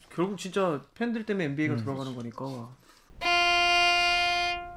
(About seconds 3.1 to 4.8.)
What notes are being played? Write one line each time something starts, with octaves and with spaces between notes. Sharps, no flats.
F4